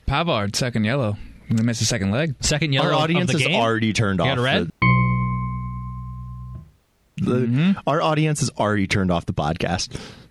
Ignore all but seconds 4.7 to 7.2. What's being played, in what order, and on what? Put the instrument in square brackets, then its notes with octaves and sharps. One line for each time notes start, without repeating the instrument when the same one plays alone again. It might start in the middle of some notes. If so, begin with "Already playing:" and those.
[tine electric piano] B1 C6 C#7